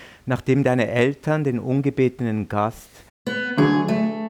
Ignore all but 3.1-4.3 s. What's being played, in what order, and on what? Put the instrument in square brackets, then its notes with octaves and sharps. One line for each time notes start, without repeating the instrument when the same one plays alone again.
[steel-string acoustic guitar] B3
[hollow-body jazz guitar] D2 D3 F#3 [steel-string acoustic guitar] G#4
[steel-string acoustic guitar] A3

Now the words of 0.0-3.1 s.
nachdem deine Eltern den ungebetenen Gast